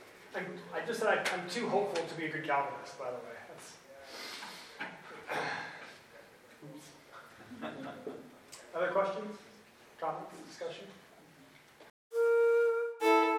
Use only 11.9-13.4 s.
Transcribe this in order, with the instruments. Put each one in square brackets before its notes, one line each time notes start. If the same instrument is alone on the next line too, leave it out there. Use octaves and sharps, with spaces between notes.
[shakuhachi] A#4
[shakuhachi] E4 [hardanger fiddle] A4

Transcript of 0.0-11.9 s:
I'm, I just said I, am too hopeful to be a good Calvinist, by the way. Other questions, comments, discussion?